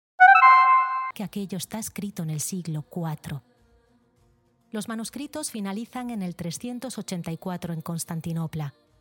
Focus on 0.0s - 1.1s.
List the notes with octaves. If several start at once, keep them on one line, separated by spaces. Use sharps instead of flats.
F#5
G5
E6
C6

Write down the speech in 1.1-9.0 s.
que aquello está escrito en el siglo IV. Los manuscritos finalizan en el 384 en Constantinopla.